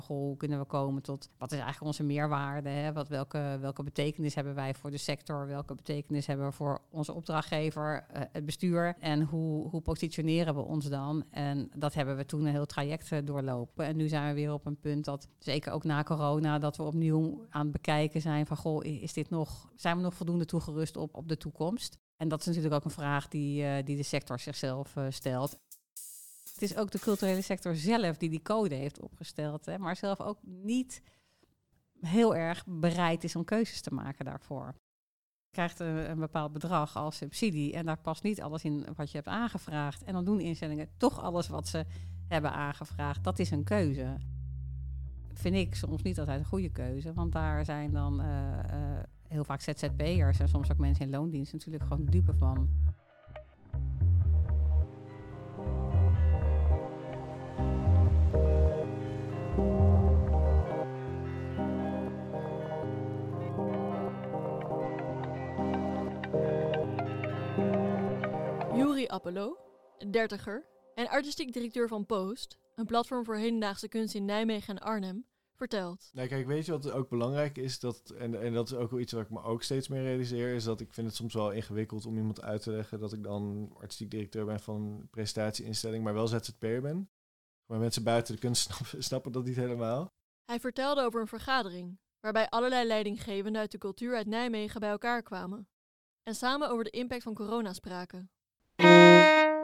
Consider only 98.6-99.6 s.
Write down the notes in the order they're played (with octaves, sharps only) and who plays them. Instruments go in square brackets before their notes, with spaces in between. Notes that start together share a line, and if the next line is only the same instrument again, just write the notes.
[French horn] F3 [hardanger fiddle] D#4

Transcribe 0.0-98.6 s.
Goh, hoe kunnen we komen tot wat is eigenlijk onze meerwaarde? Hè? Wat, welke, welke betekenis hebben wij voor de sector? Welke betekenis hebben we voor onze opdrachtgever, eh, het bestuur? En hoe, hoe positioneren we ons dan? En dat hebben we toen een heel traject eh, doorlopen. En nu zijn we weer op een punt dat, zeker ook na corona, dat we opnieuw aan het bekijken zijn van, goh, is dit nog, zijn we nog voldoende toegerust op, op de toekomst? En dat is natuurlijk ook een vraag die, eh, die de sector zichzelf eh, stelt. Het is ook de culturele sector zelf die die code heeft opgesteld, hè, maar zelf ook niet heel erg bereid is om keuzes te maken daarvoor. Je krijgt een, een bepaald bedrag als subsidie en daar past niet alles in wat je hebt aangevraagd. En dan doen instellingen toch alles wat ze hebben aangevraagd. Dat is een keuze vind ik soms niet altijd een goede keuze. Want daar zijn dan eh, eh, heel vaak ZZP'ers en soms ook mensen in loondienst natuurlijk gewoon dupe van. Juri Appelo, dertiger en artistiek directeur van Post, een platform voor hedendaagse kunst in Nijmegen en Arnhem, vertelt. Nee, kijk, weet je wat ook belangrijk is? Dat, en, en dat is ook wel iets waar ik me ook steeds meer realiseer, is dat ik vind het soms wel ingewikkeld om iemand uit te leggen dat ik dan artistiek directeur ben van een presentatieinstelling, maar wel ZZP'er ben. Maar mensen buiten de kunst snappen, snappen dat niet helemaal. Hij vertelde over een vergadering, waarbij allerlei leidinggevenden uit de cultuur uit Nijmegen bij elkaar kwamen. En samen over de impact van corona spraken.